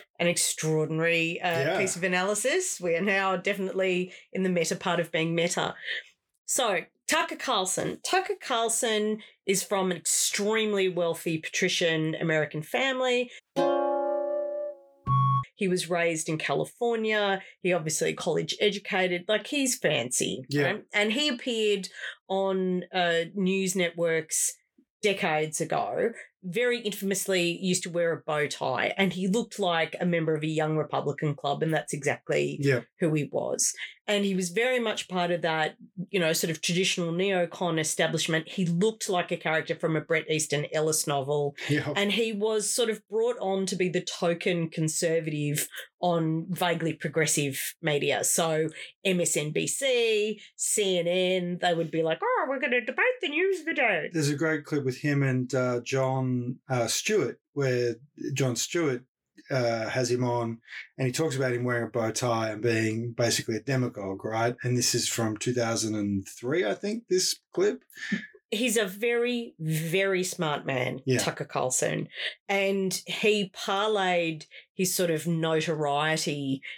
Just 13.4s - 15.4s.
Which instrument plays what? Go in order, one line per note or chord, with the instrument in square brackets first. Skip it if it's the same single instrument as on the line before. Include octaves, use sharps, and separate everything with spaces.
[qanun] C#4 F4 C5 [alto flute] D5
[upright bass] C3 F#3 [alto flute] C#6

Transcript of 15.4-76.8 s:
He was raised in California. He obviously college educated. Like he's fancy. Yeah. right? And he appeared on uh, news networks decades ago. Very infamously used to wear a bow tie, and he looked like a member of a young Republican club, and that's exactly Yeah. who he was. And he was very much part of that, you know, sort of traditional neocon establishment. He looked like a character from a Bret Easton Ellis novel. Yeah. And he was sort of brought on to be the token conservative on vaguely progressive media. So MSNBC, CNN, they would be like, oh, we're going to debate the news of the day. There's a great clip with him and uh, John uh, Stewart, where John Stewart uh, has him on, and he talks about him wearing a bow tie and being basically a demagogue, right? And this is from 2003, I think. This clip. He's a very, very smart man, Yeah. Tucker Carlson. And he parlayed his sort of notoriety